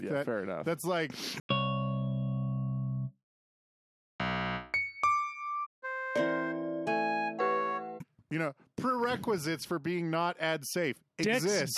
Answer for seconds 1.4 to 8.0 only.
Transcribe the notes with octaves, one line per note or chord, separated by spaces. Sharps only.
C2 C#5
B1
C#7
D6
C5
E3 C4 A#4 D5
A3 G#5
G4 B4 C#5 F#5